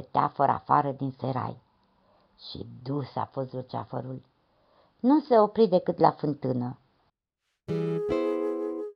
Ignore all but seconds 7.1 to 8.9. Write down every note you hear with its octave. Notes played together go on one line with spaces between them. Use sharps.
E3 G3 G#4
B3 E4 C5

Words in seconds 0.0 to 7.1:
teafăr afară din serai. Și dus a fost luceafărul. Nu se opri decât la fântână.